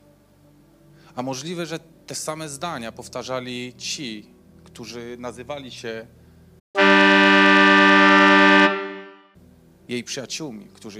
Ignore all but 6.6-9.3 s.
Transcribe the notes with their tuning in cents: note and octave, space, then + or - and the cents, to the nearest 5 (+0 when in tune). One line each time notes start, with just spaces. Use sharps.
G3 -10 D4 +20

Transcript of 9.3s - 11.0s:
jej przyjaciółmi, którzy